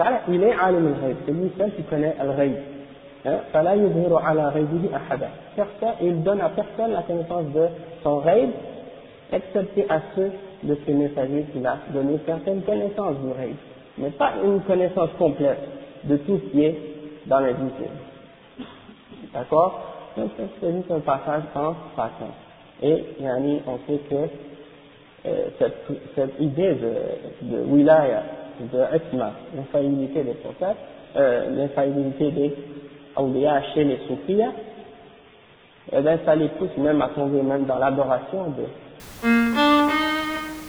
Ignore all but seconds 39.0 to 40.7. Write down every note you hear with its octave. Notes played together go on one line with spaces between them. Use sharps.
A#3
D4
D#4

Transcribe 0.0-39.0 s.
il est alim al-ghayb, c'est lui seul qui connaît al-ghayb. فلا يظهر على غيبه أحدا. Personne, il donne à personne la connaissance de son ghayb, excepté à ceux de ses messagers qu'il a donné certaines connaissances du ghayb, mais pas une connaissance complète de tout ce qui est dans l'invisible. D'accord Donc c'est juste un passage en passant. Et yani, on sait que euh, cette, cette, idée de, de wilaya, de etma, l'infaillibilité des prophètes, euh, l'infaillibilité des awliya chez les soufiyas, eh bien, ça les pousse même à tomber même dans l'adoration de